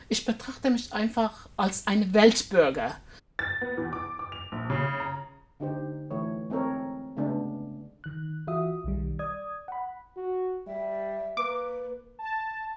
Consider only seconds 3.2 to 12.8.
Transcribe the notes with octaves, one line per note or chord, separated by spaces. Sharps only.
A6
B3
E2
D6
D6
F7
A#1
C#3
A#5
D3 D#4 G4 C5
E3 A3 C#5
G#3 C4 A4 A#4 C#5
C#3 G#3 A3 B3 C#4 D4
D#3 F#6
E3 F4 F#4 E5 D#6
B1 D#3 G3
D5 D#6 G#6
F#5 B5
F#4
G3 E5
A#3 B4 D6
A5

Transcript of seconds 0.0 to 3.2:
ich betrachte mich einfach als ein Weltbürger.